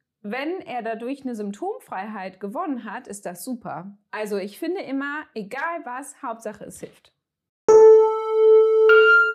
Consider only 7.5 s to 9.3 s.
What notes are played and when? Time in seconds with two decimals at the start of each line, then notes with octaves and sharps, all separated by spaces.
7.69 A4
8.89 F6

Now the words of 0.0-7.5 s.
wenn er dadurch eine Symptomfreiheit gewonnen hat, ist das super. Also ich finde immer, egal was, Hauptsache es hilft.